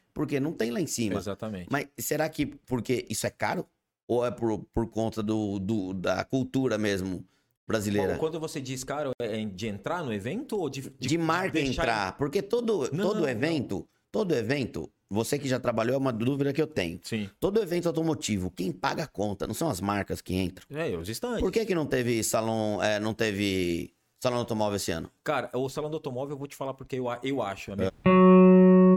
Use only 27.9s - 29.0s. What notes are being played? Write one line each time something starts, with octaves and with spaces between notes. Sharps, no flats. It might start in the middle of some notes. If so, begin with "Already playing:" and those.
F#3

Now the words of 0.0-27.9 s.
Porque não tem lá em cima. Exatamente. Mas será que porque isso é caro? Ou é por, por conta do, do- da cultura mesmo brasileira? Quando você diz, cara, é de entrar no evento ou de, de, marca deixar- entrar. Porque todo, Não, todo não. evento, todo evento, você que já trabalhou, é uma dúvida que eu tenho. Sim. Todo evento automotivo, quem paga a conta não são as marcas que entram. É, os estandes. Por que, que não teve salão, é, não teve salão automóvel esse ano? Cara, o salão do automóvel, eu vou te falar porque eu, eu acho, a minha